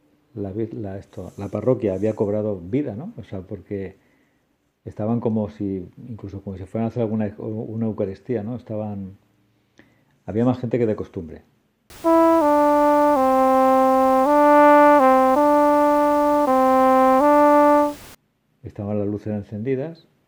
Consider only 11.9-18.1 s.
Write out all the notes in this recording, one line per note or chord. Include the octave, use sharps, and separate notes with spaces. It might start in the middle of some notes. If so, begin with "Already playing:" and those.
E4
D4
C4
D4
C4
D4
C4
D4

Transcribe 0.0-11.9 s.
la, esto, la parroquia había cobrado vida, ¿no? O sea, porque estaban como si, incluso como si fueran a hacer alguna una Eucaristía, ¿no? Estaban, había más gente que de costumbre.